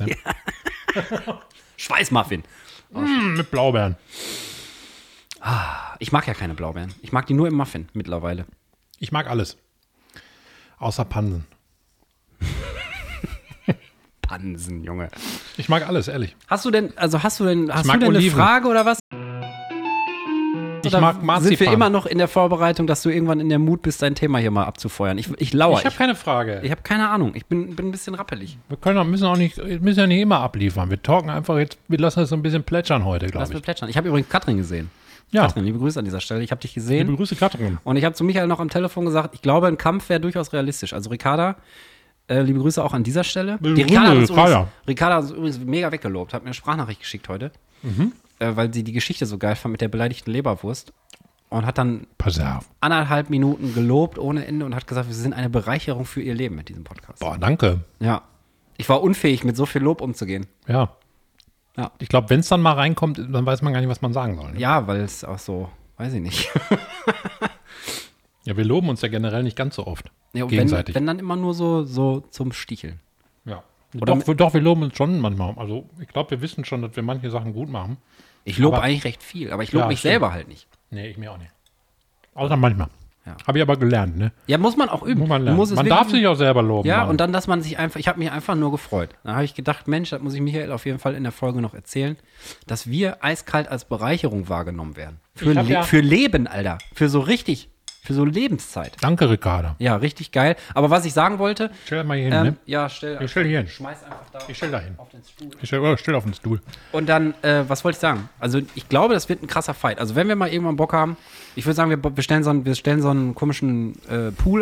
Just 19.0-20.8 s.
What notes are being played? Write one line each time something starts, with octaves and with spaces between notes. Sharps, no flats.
B2
F#5
E4
A5
F4
D#4
E3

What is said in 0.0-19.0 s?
Ne? Schweißmuffin. Mm, mit Blaubeeren. Ich mag ja keine Blaubeeren. Ich mag die nur im Muffin mittlerweile. Ich mag alles. Außer Pansen. Pansen, Junge. Ich mag alles, ehrlich. Hast du denn, also hast du denn, hast du denn Oliven. eine Frage oder was?